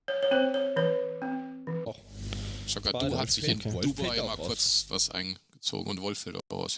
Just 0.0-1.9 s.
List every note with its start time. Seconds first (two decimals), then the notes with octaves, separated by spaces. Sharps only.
0.08 C#5
0.23 C#5
0.31 C4 C5
0.54 C#5
0.76 E3 C#5
1.22 C4
1.67 E3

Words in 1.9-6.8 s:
Wolf auch. Zagadou hat sich in Wolf Dubai mal kurz was eingezogen und Wolf fällt auch aus,